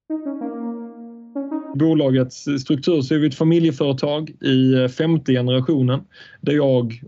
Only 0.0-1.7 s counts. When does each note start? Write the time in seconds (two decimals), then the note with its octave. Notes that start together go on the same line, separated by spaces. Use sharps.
0.10 D#4
0.26 C#4
0.41 A#3
1.35 C#4
1.51 D#4